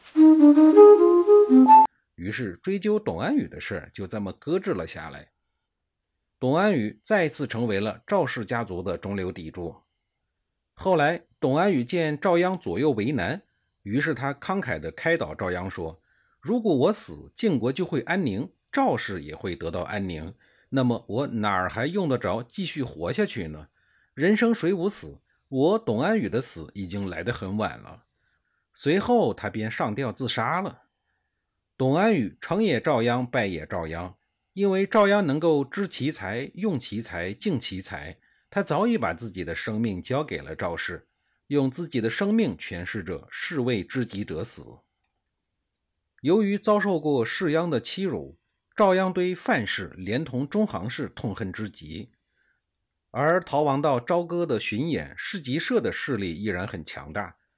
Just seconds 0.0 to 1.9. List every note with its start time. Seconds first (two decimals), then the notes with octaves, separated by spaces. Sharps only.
0.16 D#4
0.39 D4
0.55 D#4
0.75 G#4
0.97 F4
1.26 G#4
1.49 C4
1.67 A5